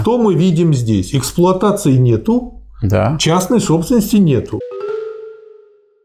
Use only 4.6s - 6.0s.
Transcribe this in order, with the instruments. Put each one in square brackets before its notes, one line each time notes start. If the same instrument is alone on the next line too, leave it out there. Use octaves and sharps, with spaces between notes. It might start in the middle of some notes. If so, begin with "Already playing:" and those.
Already playing: [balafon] B4
G4
G#4
A4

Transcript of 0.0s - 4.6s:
Что мы видим здесь? Эксплуатации нету, Да. частной собственности нету.